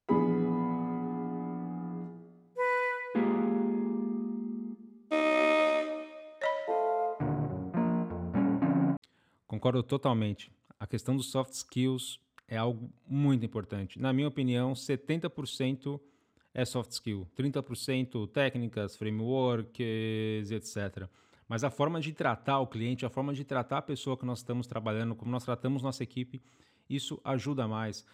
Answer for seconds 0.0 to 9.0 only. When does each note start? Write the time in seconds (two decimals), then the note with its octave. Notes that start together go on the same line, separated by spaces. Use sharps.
0.09 A#1 E3 B3 G#4 B5
2.57 B4
3.15 G#3 A#3 F4 G4 G#4
5.11 D#4
6.41 C#5 D#5 B5
6.67 A3 C5 F5 D#6
7.20 D#2 A#2 D3
7.50 F#2
7.74 F3 A#3
8.10 F2
8.34 A#2 G3 A3 C#4
8.62 D3 F3 C4 C#4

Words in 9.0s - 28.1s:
Concordo totalmente. A questão dos soft skills é algo muito importante. Na minha opinião, 70% é soft skill, 30% técnicas, frameworks, etc. Mas a forma de tratar o cliente, a forma de tratar a pessoa que nós estamos trabalhando, como nós tratamos nossa equipe, isso ajuda mais.